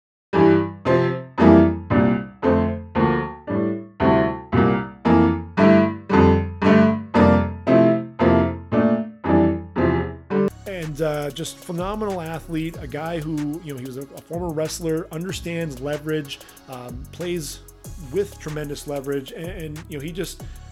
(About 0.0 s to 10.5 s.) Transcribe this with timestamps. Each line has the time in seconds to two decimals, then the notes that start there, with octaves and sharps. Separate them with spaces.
0.33 G2 E3 G3
0.85 C3 F3 C4
1.38 F2 E3 G3 A#3 E4
1.90 C2 A#2 G3 D4
2.42 F2 D3 A3 C4
2.95 D2 D3 F3 A#3
3.47 A2 G3 D4
4.00 D2 C3 G3 C4 E4
4.52 C2 A#2 G3 A#3
5.05 F2 E3 A#3
5.57 G2 D3 A3 E4
6.09 F2 D3 G3
6.62 G2 D3 A3
7.14 F2 C3 G3 A#3 D4
7.67 C3 F3 A3 C4 E4
8.19 F2 C3 F3 A#3 E4
8.72 A#2 A3 D4
9.24 F2 E3 G3 D4
9.76 E2 C3 F3
10.30 D3 G3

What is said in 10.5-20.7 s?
and uh, just phenomenal athlete, a guy who you know he was a, a former wrestler, understands leverage, um, plays with tremendous leverage, and, and, you know he just